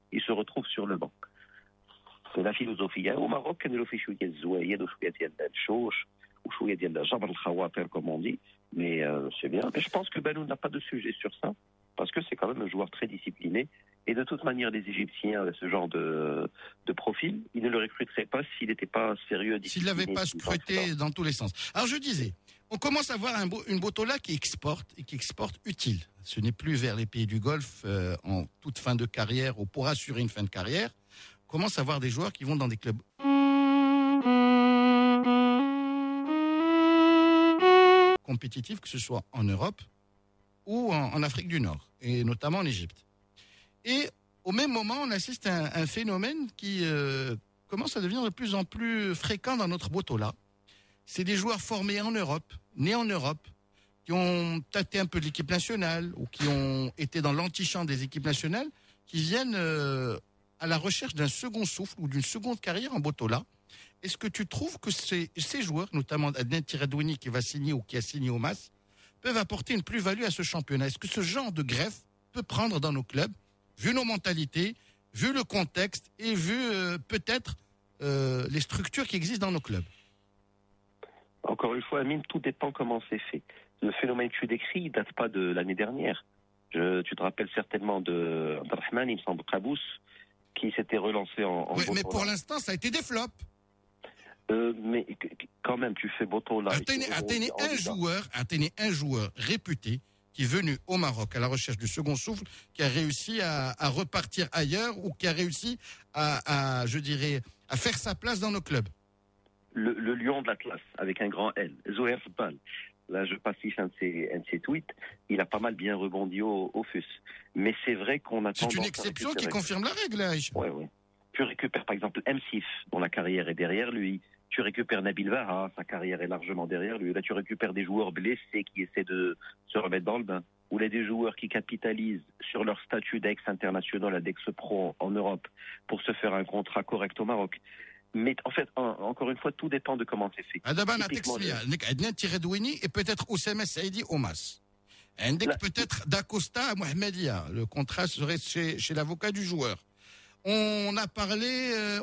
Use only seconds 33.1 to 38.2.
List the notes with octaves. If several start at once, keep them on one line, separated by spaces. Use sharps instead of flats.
C#4
B3
B3
C#4
D#4
E4
F#4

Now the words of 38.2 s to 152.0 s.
compétitifs, que ce soit en Europe ou en, Afrique du Nord, et notamment en Égypte. Et au même moment, on assiste à un, phénomène qui euh, commence à devenir de plus en plus fréquent dans notre Botola. C'est des joueurs formés en Europe, nés en Europe, qui ont tâté un peu de l'équipe nationale ou qui ont été dans l'antichamp des équipes nationales, qui viennent euh, à la recherche d'un second souffle ou d'une seconde carrière en Botola. Est-ce que tu trouves que ces, ces joueurs, notamment Adnan Tiradouini qui va signer ou qui a signé au MAS, peuvent apporter une plus-value à ce championnat Est-ce que ce genre de greffe peut prendre dans nos clubs, vu nos mentalités, vu le contexte et vu euh, peut-être euh, les structures qui existent dans nos clubs? Encore une fois, Amine, tout dépend comment c'est fait. Le phénomène que tu décris ne date pas de l'année dernière. Je, tu te rappelles certainement de Abdelrahman, il me semble, Kabous, qui s'était relancé en, en Oui, mais pour l'instant, ça a été des flops. Euh, mais quand même, tu fais. Atteignez, et tu- atteignez un joueur, atteignez un joueur réputé qui est venu au Maroc à la recherche du second souffle, qui a réussi à, à repartir ailleurs ou qui a réussi à, à, je dirais, à faire sa place dans nos clubs. le, le lion de l'Atlas, avec un grand L, Zoher Bal. Là, je pastiche un de ses, un de ses tweets. Il a pas mal bien rebondi au, au FUS. Mais c'est vrai qu'on a C'est une exception qui confirme la règle, Aïcha. Ouais, ouais. Tu récupères par exemple Msif, dont la carrière est derrière lui tu récupères Nabil Vara, hein, sa carrière est largement derrière lui. Là, tu récupères des joueurs blessés qui essaient de se remettre dans le bain. Ou là, des joueurs qui capitalisent sur leur statut d'ex-international, d'ex-pro en Europe, pour se faire un contrat correct au Maroc. Mais en fait, encore une fois, tout dépend de comment c'est fait. et peut-être Oussama Omas. Peut-être Dacosta Mohamedia. Le contrat serait chez l'avocat du joueur. On a parlé, euh,